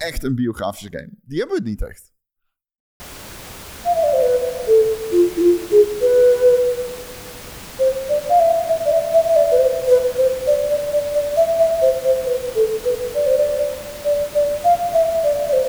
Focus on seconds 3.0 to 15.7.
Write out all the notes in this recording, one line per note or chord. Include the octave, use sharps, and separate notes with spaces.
F5
E5
D5
C5
B4
A4
F4
E4
F4
G#4
B4
C5
D5
F5
E5
E5
D5
E5
E5
E5
D5
B4
C5
B4
C5
D5
D5
D5
D5
E5
E5
C5
C5
B4
A4
B4
D5
C5
D5
D5
D5
F5
E5
D5
D5
C5